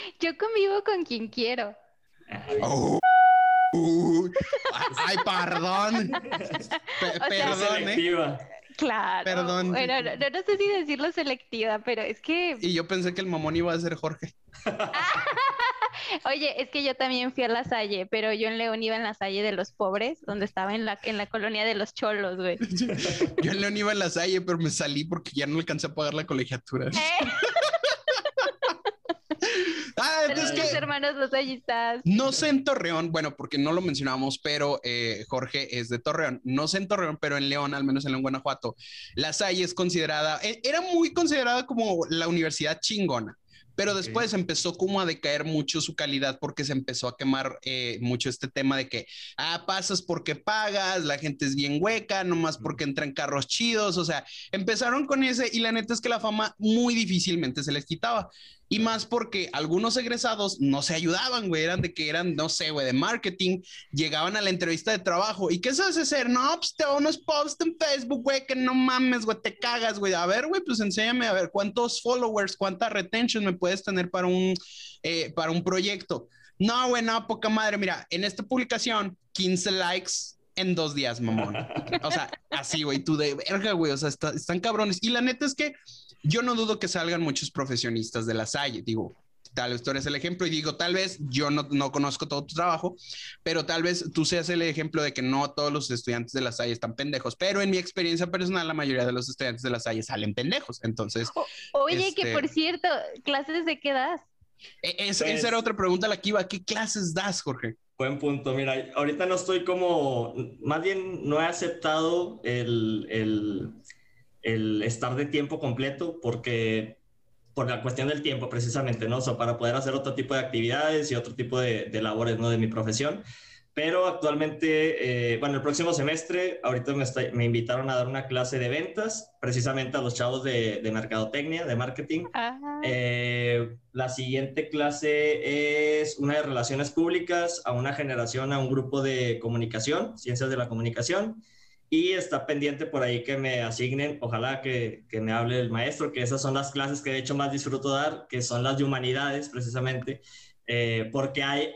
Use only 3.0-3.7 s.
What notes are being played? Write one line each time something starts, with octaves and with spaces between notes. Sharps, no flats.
F#5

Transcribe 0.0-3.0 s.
yo convivo con quien quiero.